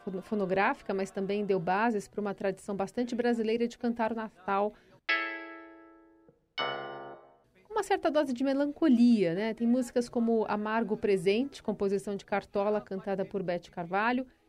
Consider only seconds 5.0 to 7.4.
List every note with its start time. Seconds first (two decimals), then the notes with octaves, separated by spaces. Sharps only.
5.09 E4 G#4 A4 C#5 E5
6.58 C#2 C3 F#5